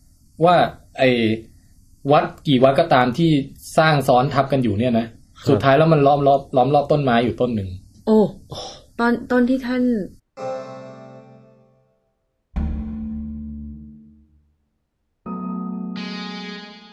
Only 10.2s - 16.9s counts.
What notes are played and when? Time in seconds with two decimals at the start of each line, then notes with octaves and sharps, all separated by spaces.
10.37 C3 G3 A3 C4
12.56 D2 D#3
15.26 F#3 A3 B3 D#6
15.97 G#3